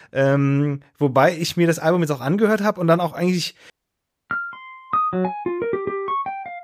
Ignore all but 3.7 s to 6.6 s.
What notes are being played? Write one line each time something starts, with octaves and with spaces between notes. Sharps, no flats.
F6
C6
D#6
F#3
G#5
F4
A#4
G4
G4
C#6
G5
F5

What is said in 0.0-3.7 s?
Ähm, wobei ich mir das Album jetzt auch angehört habe und dann auch eigentlich,